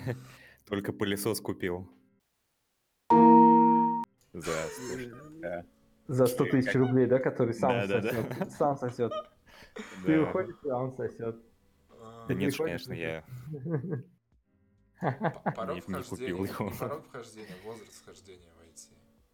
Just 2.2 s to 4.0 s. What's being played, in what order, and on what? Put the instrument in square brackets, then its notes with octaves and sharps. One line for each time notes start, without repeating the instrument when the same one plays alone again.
[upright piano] E3 A#3 [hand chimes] A#5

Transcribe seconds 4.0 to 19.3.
за 100 да. За 100 тысяч рублей, да, который сам сосет. Сам сосет. Ты уходишь, а он сосет. А, Да нет, конечно, я порог вхождения, возраст вхождения в IT.